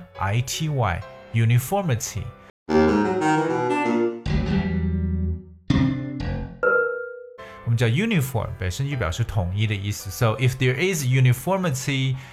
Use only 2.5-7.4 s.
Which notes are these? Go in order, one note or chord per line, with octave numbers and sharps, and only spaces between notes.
D#2
G#2
F#3
D#3
E3
B2
D4
A#2
G1 D2 F#3
E2 F#3 G3
C3 C4 D4
F1
A#4 B4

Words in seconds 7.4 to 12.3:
我们叫 uniform 本身就表示统一的意思。So if there is uniformity